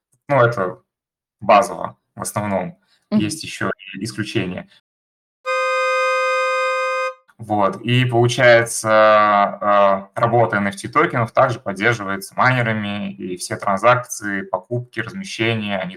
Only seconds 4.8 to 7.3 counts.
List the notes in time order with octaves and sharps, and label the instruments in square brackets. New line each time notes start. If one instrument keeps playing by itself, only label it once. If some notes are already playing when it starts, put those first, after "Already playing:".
[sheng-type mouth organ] C5 D#6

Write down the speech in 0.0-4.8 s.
Ну, это базово в основном. Есть еще исключения.